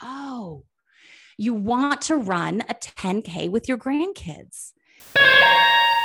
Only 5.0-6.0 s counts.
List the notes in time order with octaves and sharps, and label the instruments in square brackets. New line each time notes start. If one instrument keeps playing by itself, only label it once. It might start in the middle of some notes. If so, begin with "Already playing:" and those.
[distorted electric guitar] C#5
C5
C#5
A#5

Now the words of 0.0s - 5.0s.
Oh, you want to run a 10K with your grandkids